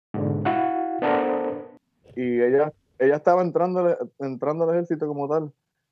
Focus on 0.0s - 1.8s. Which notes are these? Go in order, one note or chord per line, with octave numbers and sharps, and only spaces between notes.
G#2 B2 D3
E4 F#4 F5 F#5
B3 D4 A4 A#4 C5